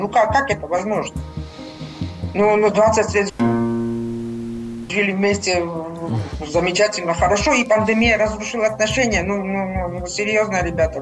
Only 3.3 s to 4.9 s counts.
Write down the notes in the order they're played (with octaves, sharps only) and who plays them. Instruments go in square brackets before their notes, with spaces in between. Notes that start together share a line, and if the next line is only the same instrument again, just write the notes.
[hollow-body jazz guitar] A#2